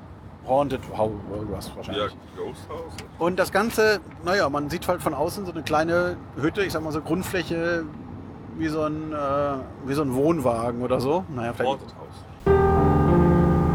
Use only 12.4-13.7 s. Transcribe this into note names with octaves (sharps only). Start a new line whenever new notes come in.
E1 G4
D2
F3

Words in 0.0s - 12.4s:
Haunted House, was Ja, wahrscheinlich. Ghost House. Und das Ganze, naja, man sieht halt von außen so eine kleine Hütte, ich sag mal so Grundfläche wie so ein, äh, wie so ein Wohnwagen oder so. Naja, vielleicht Haunted House.